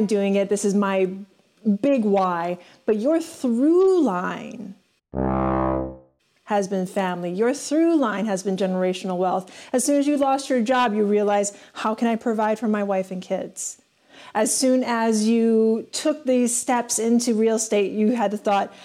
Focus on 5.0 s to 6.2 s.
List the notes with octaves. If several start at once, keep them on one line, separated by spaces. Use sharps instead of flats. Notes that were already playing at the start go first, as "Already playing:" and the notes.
C2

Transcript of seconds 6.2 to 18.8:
has been family. Your through line has been generational wealth. As soon as you lost your job, you realize, how can I provide for my wife and kids? As soon as you took these steps into real estate, you had the thought,